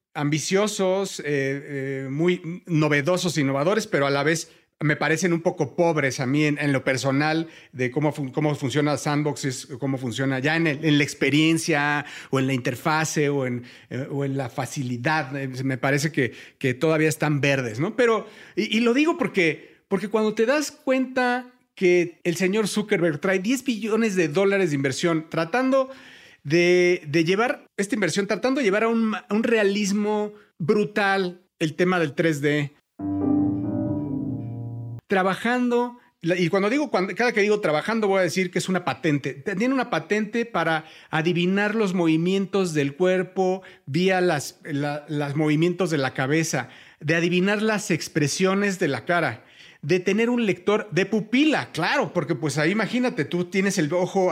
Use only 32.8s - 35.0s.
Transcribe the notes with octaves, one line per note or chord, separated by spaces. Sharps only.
G2
D3 G#3 C4 G4
A#1
G#2 G3 C4
D2
C3 D#3 G#3
A#2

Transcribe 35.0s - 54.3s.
trabajando y cuando digo, cada que digo trabajando, voy a decir que es una patente. Tiene una patente para adivinar los movimientos del cuerpo vía los movimientos de la cabeza, de adivinar las expresiones de la cara de tener un lector de pupila, claro, porque pues ahí imagínate, tú tienes el ojo